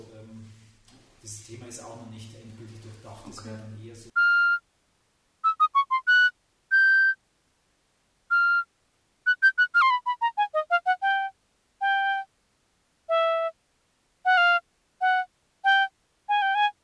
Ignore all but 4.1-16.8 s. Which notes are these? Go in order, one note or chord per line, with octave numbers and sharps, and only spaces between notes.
F6
E6
D#6
C#6
C6
F#6
G6
F6
F#6
G6
F#6
F6
C6
B5
B5
A#5
G#5
D#5
F5
F#5
G5
G5
E5
F#5
F5
F#5
G5
G#5
G5
G#5